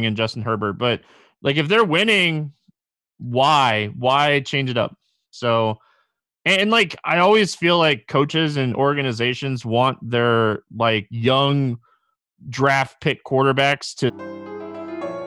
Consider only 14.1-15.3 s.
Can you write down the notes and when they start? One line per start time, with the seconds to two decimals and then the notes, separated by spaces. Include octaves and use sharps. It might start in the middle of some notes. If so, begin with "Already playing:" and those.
Already playing: G2 E3 G3
14.19 C5
14.46 G#4
14.60 E4
14.74 E4
14.88 F4
15.01 A#2 F3 C#5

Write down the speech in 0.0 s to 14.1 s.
in Justin Herbert. But like if they're winning, why why change it up so and, and, like i always feel like coaches and organizations want their like young draft pick quarterbacks to